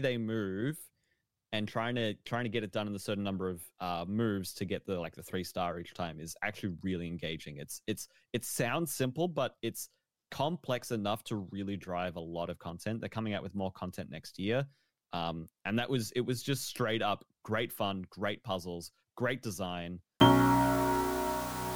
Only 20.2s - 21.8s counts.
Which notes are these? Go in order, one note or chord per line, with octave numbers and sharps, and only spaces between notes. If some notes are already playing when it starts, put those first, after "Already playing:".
B1 C#4 G7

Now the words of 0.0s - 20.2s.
they move and trying to trying to get it done in a certain number of uh, moves to get the like the three star each time is actually really engaging. It's it's it sounds simple, but it's complex enough to really drive a lot of content. They're coming out with more content next year, um, and that was it was just straight up great fun, great puzzles, great design.